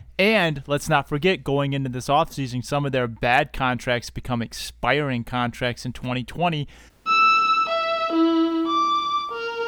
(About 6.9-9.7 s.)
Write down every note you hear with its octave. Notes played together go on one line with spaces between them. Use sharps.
E6
E5
E4
D6
A#4